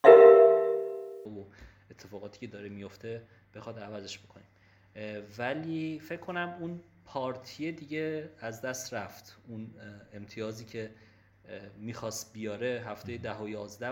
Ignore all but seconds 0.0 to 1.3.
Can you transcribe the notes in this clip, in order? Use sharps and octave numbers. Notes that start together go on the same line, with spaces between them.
G4 A#4 B4 E5 F5 C6